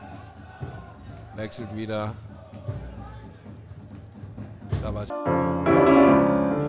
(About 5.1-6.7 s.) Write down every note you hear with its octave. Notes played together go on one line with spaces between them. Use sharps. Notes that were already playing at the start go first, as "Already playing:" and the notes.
Already playing: D4 F4
F1 F2 C#3 F3
D2 C#3 E3 G3 C#4 E4
D4 F4
C#4 E4
D4 F4
C#2 C#3 F3
D3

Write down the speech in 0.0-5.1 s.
Wechselt wieder. Savas